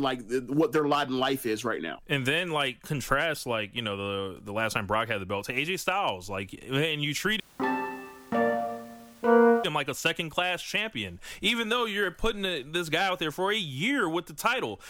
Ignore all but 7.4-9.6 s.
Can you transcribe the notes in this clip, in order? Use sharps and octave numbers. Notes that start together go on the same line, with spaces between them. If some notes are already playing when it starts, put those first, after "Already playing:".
C4 G4 A5
A#3 D5
A#3 B4